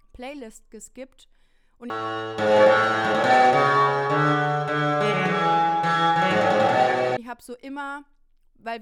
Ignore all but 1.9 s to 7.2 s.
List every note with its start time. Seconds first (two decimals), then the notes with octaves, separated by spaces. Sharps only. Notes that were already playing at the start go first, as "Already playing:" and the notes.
Already playing: A2
2.38 G#2
2.56 B2
2.66 A2
3.04 G#2
3.15 A2
3.24 B2
3.53 C#3
4.10 D3
4.68 D3
5.01 G#3
5.13 F#3
5.25 E3
5.83 E3
6.16 E3
6.22 F#3
6.31 G#2
6.41 A2
6.50 G#2
6.60 A2
6.69 B2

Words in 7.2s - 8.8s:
ich habe so immer, weil